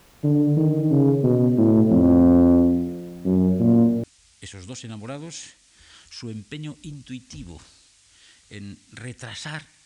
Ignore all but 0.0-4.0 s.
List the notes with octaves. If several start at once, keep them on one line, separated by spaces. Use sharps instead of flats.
D3
D#3
C#3
B2
A2
F2
F#2
A#2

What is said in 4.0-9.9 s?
esos dos enamorados, su empeño intuitivo en retrasar